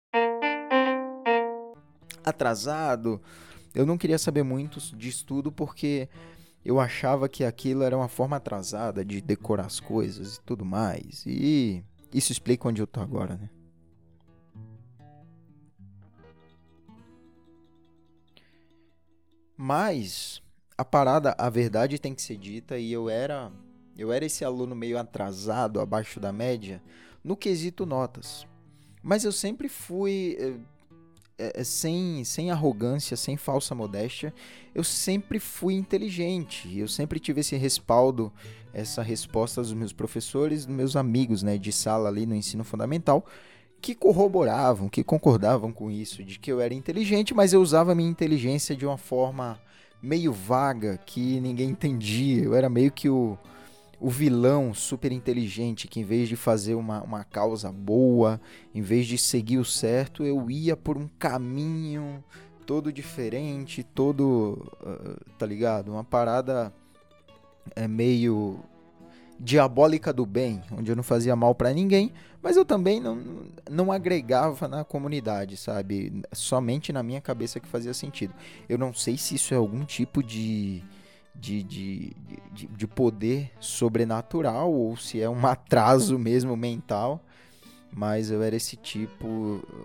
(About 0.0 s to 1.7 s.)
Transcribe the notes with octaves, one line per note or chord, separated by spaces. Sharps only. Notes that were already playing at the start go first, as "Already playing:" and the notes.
A#3
D4
C4
A#3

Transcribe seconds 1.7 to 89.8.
atrasado, eu não queria saber muito de estudo porque eu achava que aquilo era uma forma atrasada de decorar as coisas e tudo mais. E isso explica onde eu tô agora, né? Mas a parada, a verdade tem que ser dita e eu era eu era esse aluno meio atrasado, abaixo da média, no quesito notas. Mas eu sempre fui é, é, sem, sem arrogância, sem falsa modéstia, eu sempre fui inteligente. Eu sempre tive esse respaldo, essa resposta dos meus professores, dos meus amigos né, de sala ali no ensino fundamental, que corroboravam, que concordavam com isso, de que eu era inteligente, mas eu usava minha inteligência de uma forma meio vaga, que ninguém entendia. Eu era meio que o, o vilão super inteligente que, em vez de fazer uma, uma causa boa, em vez de seguir o certo, eu ia por um caminho todo diferente, todo. Uh, tá ligado? Uma parada é meio diabólica do bem, onde eu não fazia mal para ninguém, mas eu também não, não agregava na comunidade, sabe? Somente na minha cabeça que fazia sentido. Eu não sei se isso é algum tipo de, de, de, de, de poder sobrenatural ou se é um atraso mesmo mental, mas eu era esse tipo